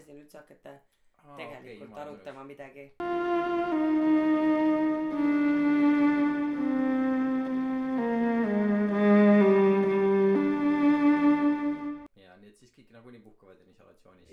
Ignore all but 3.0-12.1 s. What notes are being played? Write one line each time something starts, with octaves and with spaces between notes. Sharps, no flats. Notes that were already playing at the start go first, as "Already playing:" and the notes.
Already playing: F4
D#4
D4
C4
C4
A#3
G#3
G#3
G3
G3
D4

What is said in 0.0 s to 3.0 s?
siin üldse hakata tegelikult okay, arutama midagi.